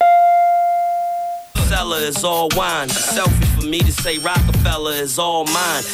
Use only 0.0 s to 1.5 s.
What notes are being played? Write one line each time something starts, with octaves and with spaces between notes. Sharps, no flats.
F5